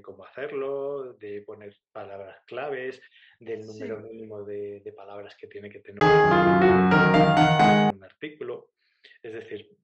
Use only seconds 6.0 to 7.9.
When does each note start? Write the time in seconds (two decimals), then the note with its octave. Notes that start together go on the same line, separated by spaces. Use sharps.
6.01 D#3 G#4
6.24 F#2
6.31 F4
6.46 F#2
6.61 F#4
6.69 F#2
6.91 D#3 A#4
7.14 D#3 F5
7.37 D#3 F#5
7.59 G#3 F#5